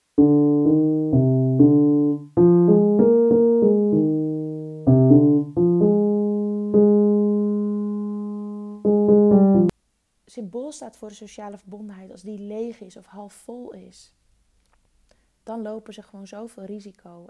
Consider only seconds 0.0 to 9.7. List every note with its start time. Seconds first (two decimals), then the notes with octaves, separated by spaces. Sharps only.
0.18 D3
0.65 D#3
1.12 C3
1.59 D3
2.37 F3
2.68 G#3
2.99 A#3
3.31 A#3
3.62 G#3
3.92 D#3
4.87 C3
5.10 D3
5.56 F3
5.80 G#3
6.74 G#3
8.85 G#3
9.08 G#3
9.31 G3
9.54 F3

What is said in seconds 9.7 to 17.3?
symbool staat voor de sociale verbondenheid, als die leeg is of half vol is, dan lopen ze gewoon zoveel risico.